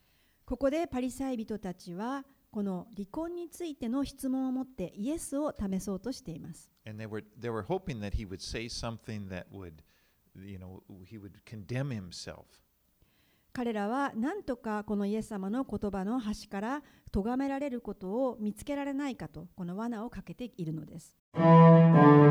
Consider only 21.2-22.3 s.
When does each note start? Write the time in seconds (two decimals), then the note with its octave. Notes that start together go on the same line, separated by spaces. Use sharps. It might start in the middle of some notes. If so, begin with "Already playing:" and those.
21.35 E3
21.94 D3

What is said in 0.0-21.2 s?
ここでパリサイ人たちは、この離婚についての質問を持ってイエスを試そうとしています。And they were, they were hoping that he would say something that would, you know, he would condemn himself. 彼らは何とかこのイエス様の言葉の端から咎められることを見つけられないかとこの罠をかけているのです。